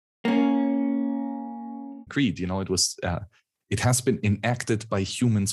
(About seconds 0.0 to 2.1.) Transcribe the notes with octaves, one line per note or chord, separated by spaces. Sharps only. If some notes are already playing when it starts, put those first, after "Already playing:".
A#3 C#4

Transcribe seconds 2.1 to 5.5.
creed. You know, it was uh, it has been enacted by humans